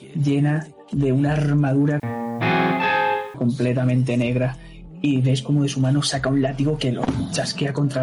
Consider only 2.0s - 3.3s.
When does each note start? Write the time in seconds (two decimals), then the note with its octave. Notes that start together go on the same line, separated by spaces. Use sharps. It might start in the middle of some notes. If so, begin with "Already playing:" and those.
2.03 A#2
2.41 E3 F#3 C4 F#4 G#4
2.80 G#4 C5 A5